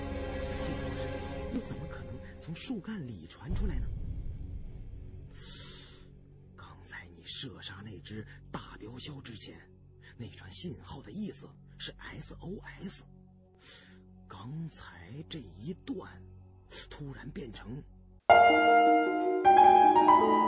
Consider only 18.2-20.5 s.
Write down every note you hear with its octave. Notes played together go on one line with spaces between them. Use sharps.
A#4 F5
D#4
A#4
D#4
F#4
F#4
F#4 G5
G#5
F#4 G5
D#4
A#5
D#4
B5
A4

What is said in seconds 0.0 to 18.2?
信号声又怎么可能从树干里传出来呢？刚才你射杀那只大雕鸮之前，那串信号的意思。是 SOS，刚才这一段突然变成